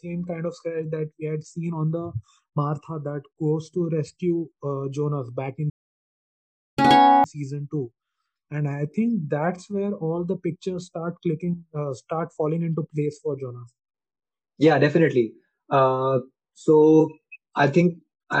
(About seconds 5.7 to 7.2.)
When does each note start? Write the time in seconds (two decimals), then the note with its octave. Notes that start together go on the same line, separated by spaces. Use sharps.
6.78 C#4
6.84 B3
6.91 C#5